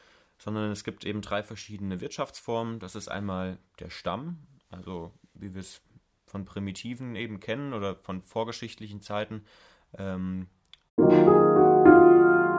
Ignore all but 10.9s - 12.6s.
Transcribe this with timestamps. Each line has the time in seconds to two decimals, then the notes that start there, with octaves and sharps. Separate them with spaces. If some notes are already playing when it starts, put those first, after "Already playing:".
10.98 D#3 F#3 A#3 F4
11.27 G#4
11.56 F#4
11.85 F4